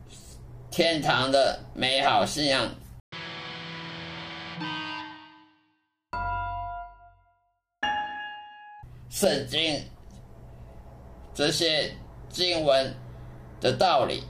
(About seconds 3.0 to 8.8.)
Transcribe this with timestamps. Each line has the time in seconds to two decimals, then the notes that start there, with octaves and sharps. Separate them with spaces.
3.13 E3 F#3
4.61 D#4 A5 B5
6.13 F#1 F5 B5
7.83 G#5 G#6 F7